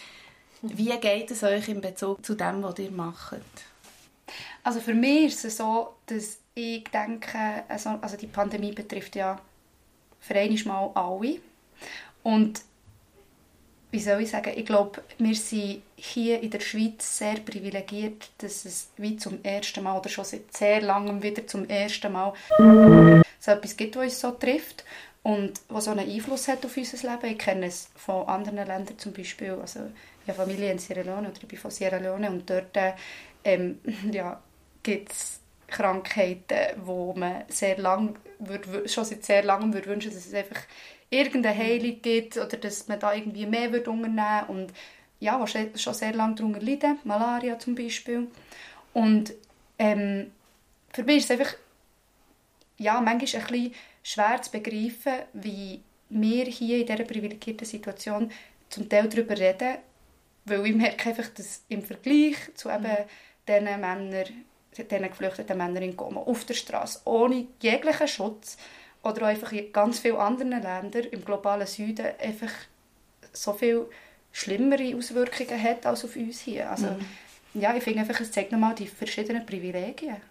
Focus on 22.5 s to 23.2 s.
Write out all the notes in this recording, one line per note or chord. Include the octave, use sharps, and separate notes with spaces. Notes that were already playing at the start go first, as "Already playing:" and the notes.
Already playing: D#5
A3
E3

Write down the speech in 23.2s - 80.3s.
so etwas gibt, was uns so trifft und was so einen Einfluss hat auf unser Leben. Ich kenne es von anderen Ländern zum Beispiel, also ich habe Familie in Sierra Leone oder ich bin von Sierra Leone und dort ähm, ja, gibt es Krankheiten, wo man sehr lang, schon seit sehr langem würde wünschen, dass es einfach irgendeine Heilung gibt oder dass man da irgendwie mehr würde unternehmen und ja, was schon sehr lange darunter leiden, Malaria zum Beispiel. Und ähm, für mich ist es einfach ja, manchmal ein bisschen schwer zu begreifen, wie wir hier in dieser privilegierten Situation zum Teil darüber reden, weil ich merke einfach, dass im Vergleich zu eben diesen Männern, diesen geflüchteten Männern in Goma auf der Straße ohne jeglichen Schutz oder auch einfach in ganz vielen anderen Ländern im globalen Süden einfach so viel schlimmere Auswirkungen hat als auf uns hier. Also, ja, ich finde einfach, es zeigt nochmal die verschiedenen Privilegien.